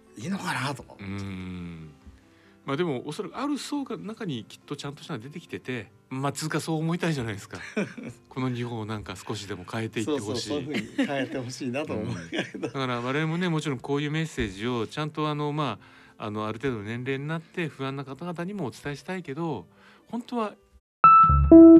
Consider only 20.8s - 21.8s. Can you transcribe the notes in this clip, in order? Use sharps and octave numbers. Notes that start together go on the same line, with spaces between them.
E6
C#2
E4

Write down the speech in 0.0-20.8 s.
いいのかなとかう。んまあでもおそらくある層が中にきっとちゃんとしたのが出てきててまあつうかそう思いたいじゃないですかこの日本をなんか少しでも変えていってほしい変えてほしいなと思うけどだ。から我々もねもちろんこういうメッセージをちゃんとあのまああのある程度の年齢になって不安な方々にもお伝えしたいけど本当は